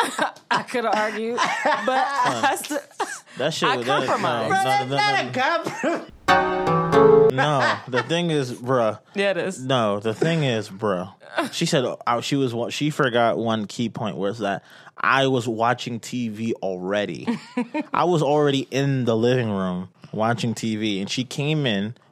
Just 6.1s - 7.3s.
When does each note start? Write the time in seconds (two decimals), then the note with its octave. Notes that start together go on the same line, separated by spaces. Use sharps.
6.28 F#3 D#4 F#5 G5 A5 A#5
6.67 E3
6.92 C#3 A3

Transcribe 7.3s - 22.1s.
no, the thing is, bruh. yeah, it is. No, the thing is, bro. She said uh, she was. She forgot one key point was that I was watching TV already. I was already in the living room watching TV, and she came in